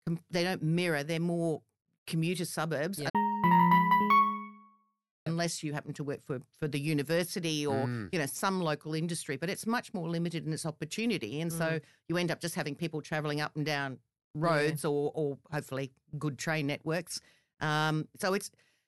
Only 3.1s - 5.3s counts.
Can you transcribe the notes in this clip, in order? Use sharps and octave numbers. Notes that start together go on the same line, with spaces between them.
G#3 A#5
F3 B5
A#5
B5
G#3 B5
B5
G#3
C#6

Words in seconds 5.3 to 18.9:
unless you happen to work for for the university or Mm. you know some local industry. But it's much more limited in its opportunity, and so you end up just having people travelling up and down roads or or hopefully good train networks. Um, so it's